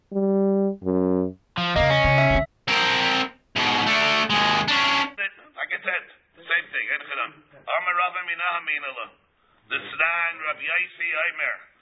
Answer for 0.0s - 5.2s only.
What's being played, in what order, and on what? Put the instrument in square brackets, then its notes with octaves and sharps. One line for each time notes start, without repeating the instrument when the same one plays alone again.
[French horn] G3
F#2
[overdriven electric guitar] F3
[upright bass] E2 C#3 [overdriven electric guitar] A#3 [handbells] D#5
[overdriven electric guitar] C#4
[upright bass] C#3
[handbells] E5
[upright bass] B2 D3
[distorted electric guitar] C4 A#4
G#2 B2
A3 D4
D#2 G#3
C#4 D4